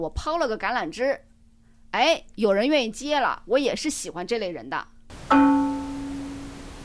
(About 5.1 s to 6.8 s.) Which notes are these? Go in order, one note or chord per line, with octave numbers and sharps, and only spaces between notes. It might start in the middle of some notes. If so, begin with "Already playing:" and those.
C#4 C5 A5 C#6 E6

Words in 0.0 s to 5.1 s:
我抛了个橄榄枝，哎，有人愿意接了，我也是喜欢这类人的。